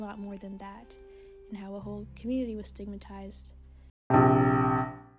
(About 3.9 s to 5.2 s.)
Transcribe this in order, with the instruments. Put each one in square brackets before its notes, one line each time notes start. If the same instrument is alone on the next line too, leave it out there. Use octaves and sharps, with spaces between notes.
[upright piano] A#1 C3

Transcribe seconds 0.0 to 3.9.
lot more than that, and how a whole community was stigmatized